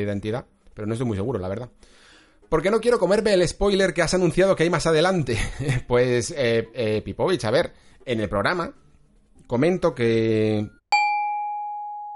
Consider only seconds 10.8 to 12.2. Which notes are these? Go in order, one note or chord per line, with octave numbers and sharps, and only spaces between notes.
G#5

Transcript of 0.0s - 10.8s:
identidad. Pero no estoy muy seguro, la verdad. ¿Por qué no quiero comerme el spoiler que has anunciado que hay más adelante? pues, eh, eh, Pipovich, a ver, en el programa comento que